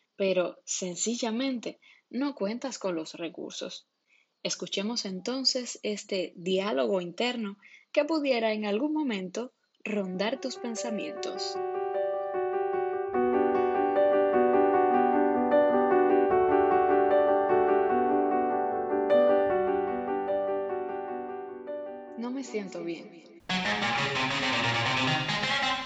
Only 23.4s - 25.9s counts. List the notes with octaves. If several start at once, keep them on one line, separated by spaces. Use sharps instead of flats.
F#3
G#2
A#2
C#3
C3
C#3
C3
A#2
A#2
A#2
C3
C3
D#3
G#3
C4
C#4
C4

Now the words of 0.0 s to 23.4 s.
pero sencillamente no cuentas con los recursos. Escuchemos entonces este diálogo interno que pudiera en algún momento rondar tus pensamientos. Siento bien.